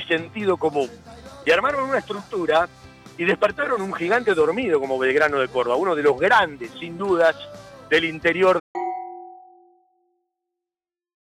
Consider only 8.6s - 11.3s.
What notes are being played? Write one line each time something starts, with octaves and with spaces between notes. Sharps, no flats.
F4 F#5 G5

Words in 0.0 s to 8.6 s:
y sentido común. Y armaron una estructura y despertaron un gigante dormido como Belgrano de Córdoba, uno de los grandes, sin dudas, del interior